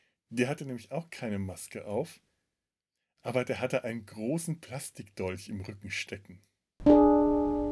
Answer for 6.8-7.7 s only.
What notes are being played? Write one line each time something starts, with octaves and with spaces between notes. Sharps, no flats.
D4 G#4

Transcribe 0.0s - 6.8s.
Der hatte nämlich auch keine Maske auf, aber der hatte einen großen Plastikdolch im Rücken stecken.